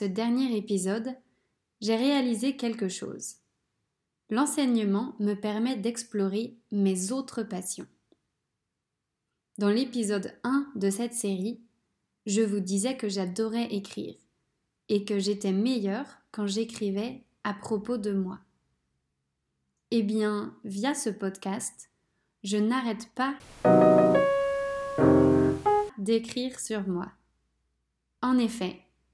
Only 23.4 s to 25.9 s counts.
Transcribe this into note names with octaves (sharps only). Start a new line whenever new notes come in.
C3 D#3 F#3 B3 D#5
D#5
D#5
C#5
F2 C3 D#3
G#4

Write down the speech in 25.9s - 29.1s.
d'écrire sur moi. En effet,